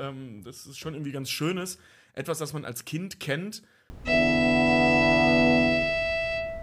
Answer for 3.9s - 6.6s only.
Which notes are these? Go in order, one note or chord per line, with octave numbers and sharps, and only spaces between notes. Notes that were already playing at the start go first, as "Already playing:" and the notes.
E2 D3 B3 E5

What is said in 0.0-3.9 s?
Ähm, das ist schon irgendwie ganz Schönes. Etwas, das man als Kind kennt,